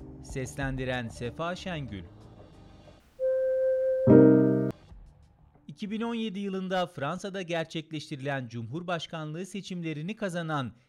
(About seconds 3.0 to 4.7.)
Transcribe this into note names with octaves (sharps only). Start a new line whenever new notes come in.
C5
C3 G3 D#4 A#4